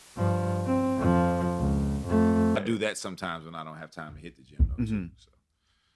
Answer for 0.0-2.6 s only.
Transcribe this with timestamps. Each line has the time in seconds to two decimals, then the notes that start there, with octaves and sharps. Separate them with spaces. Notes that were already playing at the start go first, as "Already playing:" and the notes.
0.16 G2 F3
0.66 C4
0.97 F2 F3
1.58 C#2
2.07 F2 A3